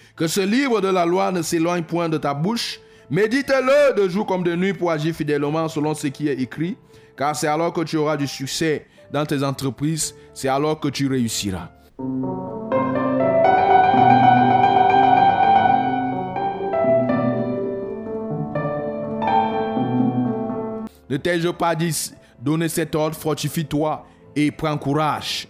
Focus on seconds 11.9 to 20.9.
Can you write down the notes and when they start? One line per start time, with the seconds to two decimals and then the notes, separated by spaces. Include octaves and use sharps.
11.99 C3
12.23 F#3
12.47 A3
12.71 C3 C5
12.95 C3 D5
13.20 F#3 E5
13.44 G3 F#5
13.58 G5
13.69 G3 F#5
13.84 G5
13.94 B2 F#5
14.10 G5
14.18 B2
14.23 F#5
14.37 G3 G5
14.50 F#5
14.63 G3 G5
14.76 F#5
14.90 C3 G5
15.03 F#5
15.14 F#3 G5
15.29 F#5
15.39 A3 G5
15.56 F#5
15.63 C3
15.87 C3
16.12 F#3
16.36 G3 G5
16.60 G3
16.73 E5
16.84 B2
17.09 B2 D5
17.33 G3
17.58 G3
17.82 A3
18.06 A3
18.30 D3
18.55 D3 D5
18.79 A3
19.03 A3
19.22 A5
19.27 A3 G5
19.52 A3
19.77 B2
20.00 B2
20.25 A3
20.49 A3